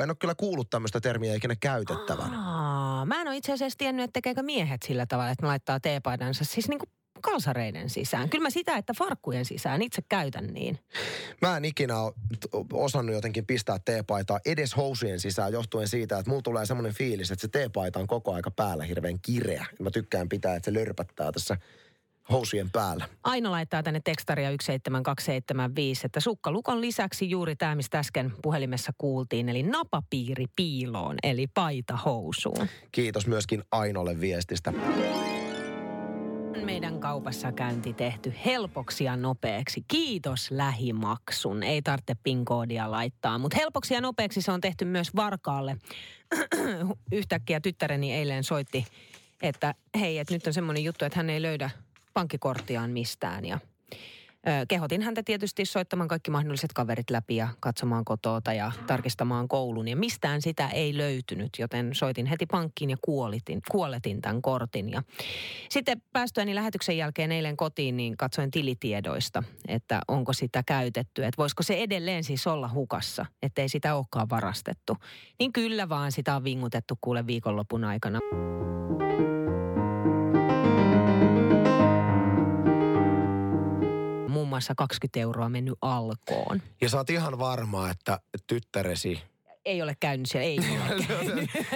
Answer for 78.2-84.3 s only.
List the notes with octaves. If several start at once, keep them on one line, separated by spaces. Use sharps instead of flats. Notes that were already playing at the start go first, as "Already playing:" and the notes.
Already playing: G#4
F2
F2
D#3
G4
G#4
D#3 A#4
F2
G#2
D#3
D#3 G4
C4
G#2 A#3
G3
G#2 G#3
G3
D#3 G#3
A#3
D#3 G#3
C4
G#2 D#4
G2
D#3
D#3 G4
G#4
G2 G4
G2
D#3
D#3 G#4